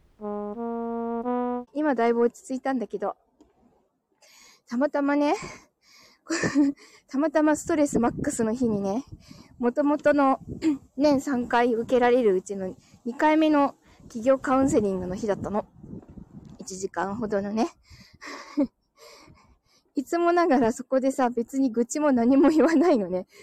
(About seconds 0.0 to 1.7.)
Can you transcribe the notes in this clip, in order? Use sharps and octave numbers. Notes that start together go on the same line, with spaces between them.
G#3
A#3
B3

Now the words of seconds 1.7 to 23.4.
今だいぶ落ち着いたんだけど、たまたまね、たまたまストレスマックスの日にね、元々の 年3回受けられるうちの 2回目の 企業カウンセリングの日だったの。1時間ほどのね。いつもながらそこでさ、別に愚痴も何も言わないのね。